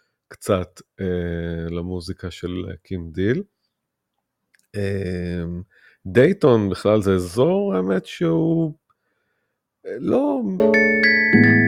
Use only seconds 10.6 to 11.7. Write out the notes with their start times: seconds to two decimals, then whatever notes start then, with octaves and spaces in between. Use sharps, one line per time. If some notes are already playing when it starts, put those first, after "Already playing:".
Already playing: A3 D4 G#4 C#5
10.74 A6 C#7
11.03 G#6 B6
11.33 A2 E3 G#3 B3 G#6
11.44 A6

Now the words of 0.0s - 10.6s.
קצת אה, למוזיקה של קים דיל. אה, דייטון בכלל זה אזור האמת שהוא לא